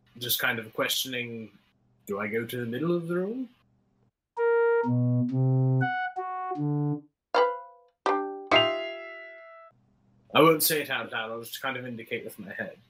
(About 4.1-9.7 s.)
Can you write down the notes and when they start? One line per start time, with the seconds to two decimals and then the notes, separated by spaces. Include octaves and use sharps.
4.38 A#4
4.86 B2
5.31 C3
5.81 F#5
6.17 F#4
6.57 D3
7.34 B4 C5 F5
8.06 D4 G4
8.51 D#4 F4 G4 E5 C7 F7